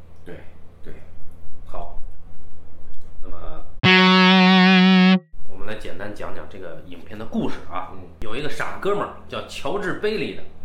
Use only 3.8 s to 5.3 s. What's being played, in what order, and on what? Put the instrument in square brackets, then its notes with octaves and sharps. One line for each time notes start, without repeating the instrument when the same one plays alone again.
[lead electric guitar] F#3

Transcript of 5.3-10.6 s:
我们来简单讲讲这个影片的故事啊。嗯。有一个傻哥们儿叫乔治·贝利的。